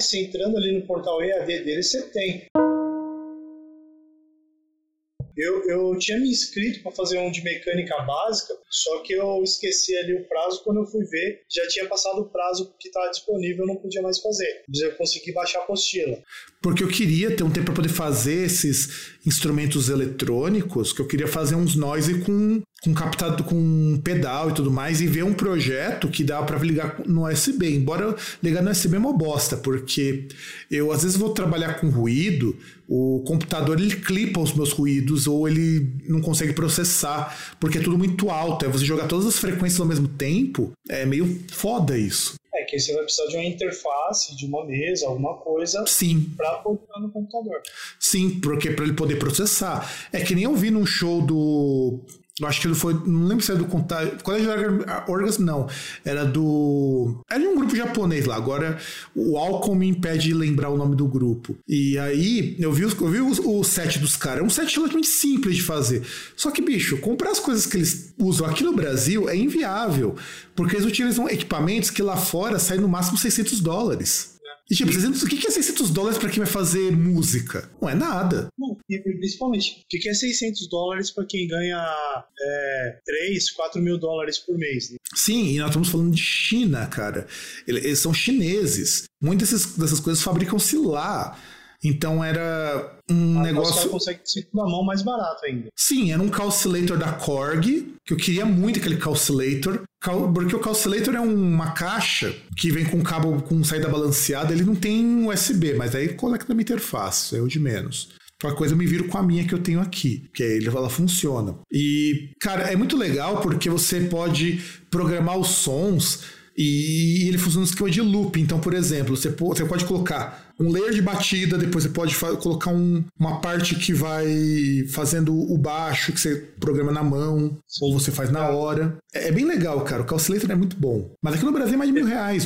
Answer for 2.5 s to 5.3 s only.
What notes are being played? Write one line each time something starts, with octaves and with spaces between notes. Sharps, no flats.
D#4 B4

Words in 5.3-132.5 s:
Eu, eu tinha me inscrito para fazer um de mecânica básica, só que eu esqueci ali o prazo. Quando eu fui ver, já tinha passado o prazo que estava disponível, eu não podia mais fazer. Mas eu consegui baixar a apostila. Porque eu queria ter um tempo para poder fazer esses instrumentos eletrônicos, que eu queria fazer uns noise com, com captado com pedal e tudo mais, e ver um projeto que dá para ligar no USB. Embora ligar no USB é uma bosta, porque eu às vezes vou trabalhar com ruído, o computador ele clipa os meus ruídos ou ele não consegue processar, porque é tudo muito alto. É você jogar todas as frequências ao mesmo tempo, é meio foda isso. É que aí você vai precisar de uma interface, de uma mesa, alguma coisa Sim. para colocar no computador. Sim, porque para ele poder processar. É que nem eu vi num show do eu acho que ele foi. Não lembro se era do Contágio. Colégio Orgas, não. Era do. Era de um grupo japonês lá. Agora o álcool me impede de lembrar o nome do grupo. E aí eu vi, eu vi o, o set dos caras. É um set relativamente simples de fazer. Só que, bicho, comprar as coisas que eles usam aqui no Brasil é inviável. Porque eles utilizam equipamentos que lá fora saem no máximo 600 dólares. E tipo, 600, o que é 600 dólares para quem vai fazer música? Não é nada. Não, e principalmente, o que é 600 dólares para quem ganha é, 3, 4 mil dólares por mês? Né? Sim, e nós estamos falando de China, cara. Eles são chineses. Muitas dessas, dessas coisas fabricam-se lá. Então era um Mas negócio. Você consegue na mão mais barato ainda. Sim, era um calculator da Korg, que eu queria muito aquele calculator. Porque o calculator é uma caixa que vem com cabo com saída balanceada, ele não tem USB, mas aí conecta na interface, é o de menos. Qualquer coisa eu me viro com a minha que eu tenho aqui, que aí ela funciona. E, cara, é muito legal porque você pode programar os sons e ele funciona no esquema de loop. Então, por exemplo, você pode colocar um layer de batida, depois você pode colocar um, uma parte que vai fazendo o baixo, que você programa na mão, ou você faz na hora. É, é bem legal, cara. O Calculator é muito bom. Mas aqui no Brasil é mais de mil reais